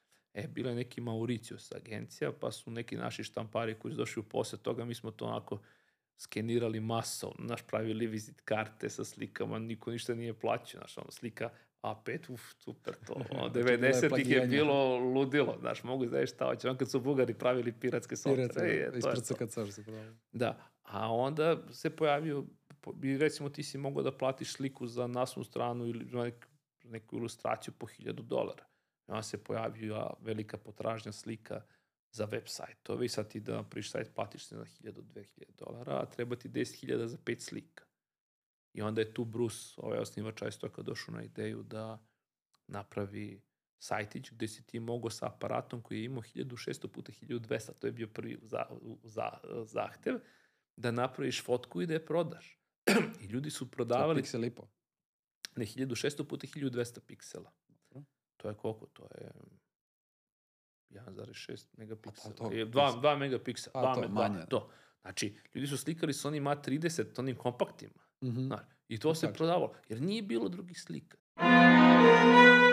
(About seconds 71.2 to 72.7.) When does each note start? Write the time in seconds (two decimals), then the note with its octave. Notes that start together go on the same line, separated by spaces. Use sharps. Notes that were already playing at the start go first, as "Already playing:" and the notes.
71.39 F3 G#3 B3 F4
71.71 D#4
72.01 A#4
72.33 B4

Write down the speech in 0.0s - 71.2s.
E, bila je neki Mauricius agencija, pa su neki naši štampari koji su došli u posle toga, mi smo to onako skenirali masovno, znaš, pravili vizit karte sa slikama, niko ništa nije plaćao, znaš, ono, slika A5, uf, super to, ono, Znači, bilo je 90-ih je bilo ludilo, znaš, mogu znaš šta hoće, on kad su Bugari pravili piratske Pirat, softvere, e, to je ispred to. CKC što se. Da, a onda se pojavio, recimo ti si mogao da platiš sliku za nasnu stranu ili za nek, neku ilustraciju po 1000 dolara. I onda se pojavila velika potražnja slika za web sajtove i sad ti da napriš sajt platiš se na 1000-2000 dolara, a treba ti 10.000 za pet slika. I onda je tu Bruce, ovaj osnivač istoka, došao na ideju da napravi sajtić gde si ti mogao sa aparatom koji je imao 1600 puta 1200, to je bio prvi za, za, zahtev, da napraviš fotku i da je prodaš. I ljudi su prodavali... Pixel i po. Ne, 1600 puta 1200 piksela. To je koliko? To je 1,6 megapiksela. Pa to- 2, 2 megapiksela. Pa 2 to, me, manje. to. Znači, ljudi su slikali sa onim A30, onim kompaktima. Mhm. Znaš, I to se prodavalo. Jer nije bilo drugih slika.